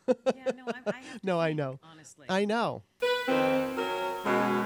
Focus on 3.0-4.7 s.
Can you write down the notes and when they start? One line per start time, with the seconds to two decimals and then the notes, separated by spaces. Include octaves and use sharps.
3.02 B4
3.28 F2 D#3 C4
3.77 F#3 C#4 A#4
4.24 F#2 B2 G#3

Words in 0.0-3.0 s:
yeah, no, I, I no, think, I know. Honestly, I know.